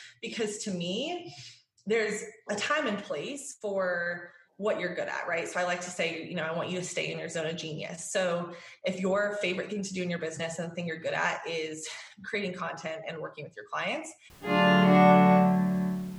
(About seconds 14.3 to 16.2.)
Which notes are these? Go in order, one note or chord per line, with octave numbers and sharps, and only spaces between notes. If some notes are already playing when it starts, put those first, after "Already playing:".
D3 F#3 A3 D4 F4 G#4
D4 F#4